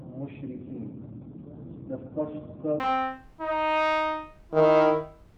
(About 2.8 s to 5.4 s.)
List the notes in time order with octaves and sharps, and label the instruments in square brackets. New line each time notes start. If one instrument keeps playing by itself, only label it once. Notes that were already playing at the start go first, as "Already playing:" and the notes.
Already playing: [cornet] C4
D#4
[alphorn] D#3 [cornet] E4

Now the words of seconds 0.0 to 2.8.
mushrikeen. The first,